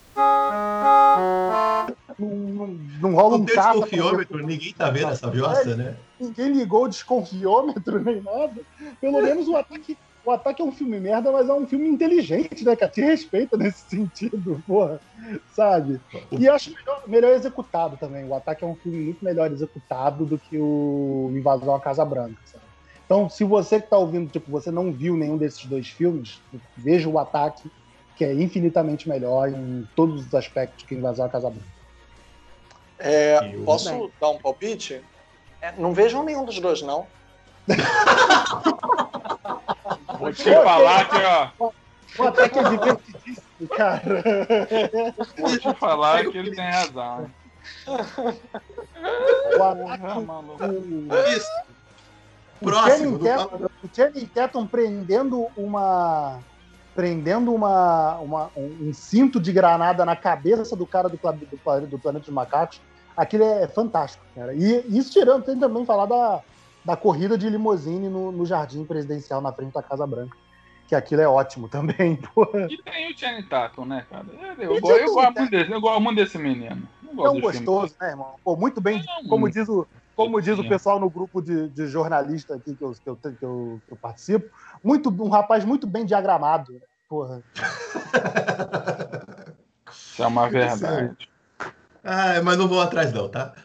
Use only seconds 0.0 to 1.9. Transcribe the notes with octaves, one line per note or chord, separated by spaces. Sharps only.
C#4 G#4
G#3
C#4 G#4
F#3
A3 F4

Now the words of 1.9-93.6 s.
Não, não, não rola Não um caça. desconfiômetro, ninguém tá vendo essa vioça, né? Ninguém ligou o desconfiômetro nem nada. Pelo menos o ataque. O ataque é um filme merda, mas é um filme inteligente, né? Que te respeita nesse sentido, porra. Sabe? E acho melhor, melhor executado também. O ataque é um filme muito melhor executado do que o Invasão à Casa Branca, sabe? Então, se você que tá ouvindo, tipo, você não viu nenhum desses dois filmes, veja o ataque, que é infinitamente melhor em todos os aspectos que Invasão à Casa Branca. É, posso Bem. dar um palpite? É, não vejam nenhum dos dois, não. Vou te falar que, ó. O ataque é divertidíssimo, cara. Vou te falar que ele tem razão. O ataque Porra, maluco. Isso. O Próximo. Channing do- Tatum, o Channing Tatum prendendo uma prendendo uma, uma- um, um cinto de granada na cabeça do cara do, do, do Planeta dos Macacos, aquilo é fantástico, cara. E isso tirando, tem também falar da, da corrida de limusine no, no jardim presidencial na frente da Casa Branca, que aquilo é ótimo também, porra. E tem o Channing Tatum, né, cara? Eu, E eu, eu gosto Channing muito desse, eu gosto muito desse menino. Eu É um do filme. gostoso, né, irmão? Pô, muito bem, Não, como diz o, como diz o pessoal no grupo de, de jornalista aqui que eu, que, eu, que, eu, que eu participo, muito, um rapaz muito bem diagramado. né? Porra. Isso é uma verdade. Ah, mas não vou atrás não, tá?